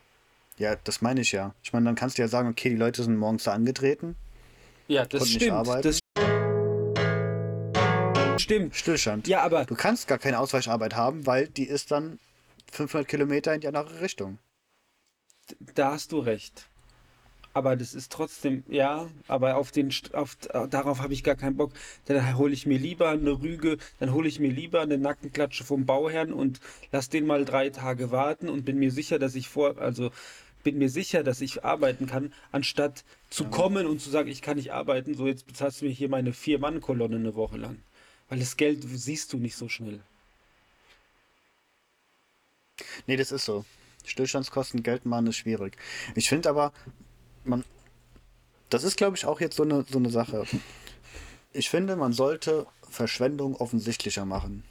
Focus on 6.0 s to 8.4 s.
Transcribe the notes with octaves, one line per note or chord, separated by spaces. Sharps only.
A2 E3 G#3
A2 E3
A2 E3 F#3 A3
A3 C#4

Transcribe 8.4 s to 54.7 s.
stimmt. Stillstand. Ja, aber Du kannst gar keine Ausweicharbeit haben, weil die ist dann 500 Kilometer in die andere Richtung. da hast du recht. Aber das ist trotzdem, ja, aber auf den, auf, darauf habe ich gar keinen Bock. Dann hole ich mir lieber eine Rüge, dann hole ich mir lieber eine Nackenklatsche vom Bauherrn und lass den mal drei Tage warten und bin mir sicher, dass ich vor, also bin mir sicher, dass ich arbeiten kann, anstatt zu kommen und zu sagen, ich kann nicht arbeiten, so jetzt bezahlst du mir hier meine Vier-Mann-Kolonne eine Woche lang. Weil das Geld siehst du nicht so schnell. Nee, das ist so. Stillstandskosten Geld machen ist schwierig. Ich finde aber, man, das ist glaube ich auch jetzt so eine, so eine Sache. Ich finde, man sollte Verschwendung offensichtlicher machen.